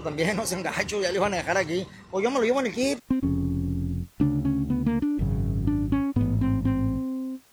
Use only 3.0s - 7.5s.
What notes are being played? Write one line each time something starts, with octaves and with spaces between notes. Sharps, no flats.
C4
F1 F2 C#3 C#4
D2 C#3 D4
C#4
B3
A#3
D4
G#1 F#2 C#3
D4
C#4
A1 G#2 B3
C4
C4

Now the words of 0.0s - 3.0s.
también, no sean gachos, ya le van a dejar aquí. O yo me lo llevo en el jeep,